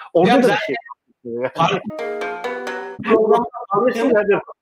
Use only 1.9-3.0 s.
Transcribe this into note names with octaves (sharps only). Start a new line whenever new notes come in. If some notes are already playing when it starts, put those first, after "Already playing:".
Already playing: D#4
A#3 G#4
F3
B3 G4
F#3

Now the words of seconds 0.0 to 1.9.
Orada ya da bir şey